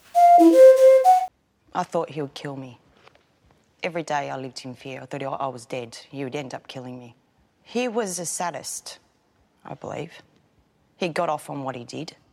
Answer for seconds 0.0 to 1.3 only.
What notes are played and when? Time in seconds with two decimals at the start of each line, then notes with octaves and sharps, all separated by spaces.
0.15 F5
0.39 E4
0.52 C5
0.77 C5
1.04 F#5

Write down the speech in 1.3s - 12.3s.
I thought he would kill me. Every day I lived in fear. I thought I was dead. He would end up killing me. He was a sadist, I believe. He got off on what he did,